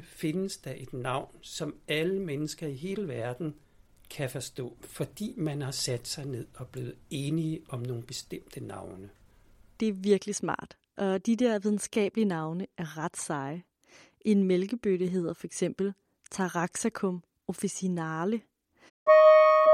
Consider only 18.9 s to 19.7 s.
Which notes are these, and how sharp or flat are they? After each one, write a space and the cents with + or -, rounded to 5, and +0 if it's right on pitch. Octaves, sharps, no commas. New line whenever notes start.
D#5 +0 C#6 +0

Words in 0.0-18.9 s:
findes der et navn, som alle mennesker i hele verden kan forstå, fordi man har sat sig ned og blevet enige om nogle bestemte navne. Det er virkelig smart, og de der videnskabelige navne er ret seje. En mælkebøtte hedder for eksempel Taraxacum officinale.